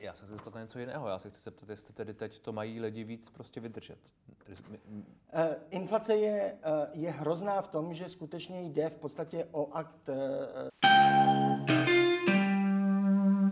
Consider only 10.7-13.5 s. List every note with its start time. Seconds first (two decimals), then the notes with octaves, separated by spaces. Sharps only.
10.83 C#2 G5
11.69 C3 D#4
11.87 F4
12.27 G3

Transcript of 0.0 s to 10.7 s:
Já se chci zeptat na něco jiného. Já se chci zeptat, jestli tedy teď to mají lidi víc prostě vydržet. Uh, inflace je, uh, je hrozná v tom, že skutečně jde v podstatě o akt uh,